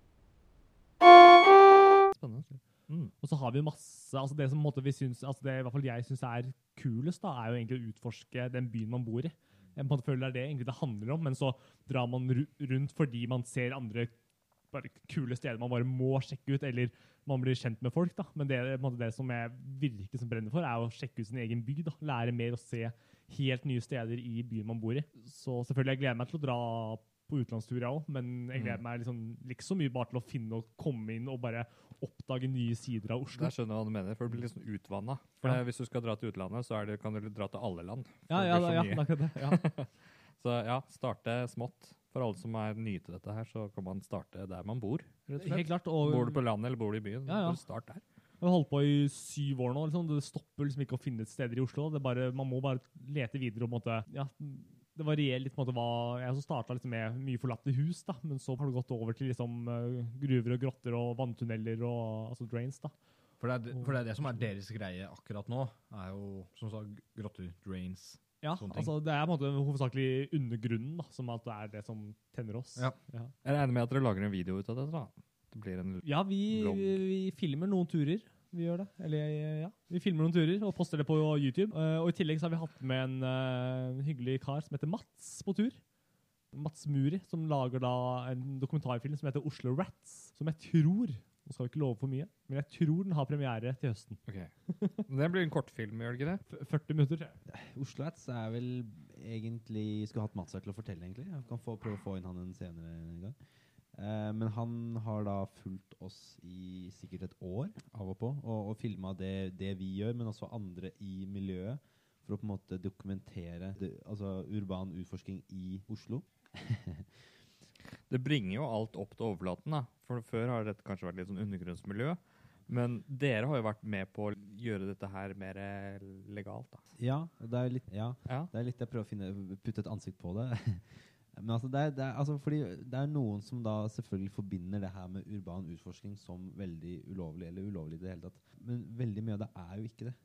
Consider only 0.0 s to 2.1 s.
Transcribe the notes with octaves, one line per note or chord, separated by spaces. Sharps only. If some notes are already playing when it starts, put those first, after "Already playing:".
F4 C#6
G4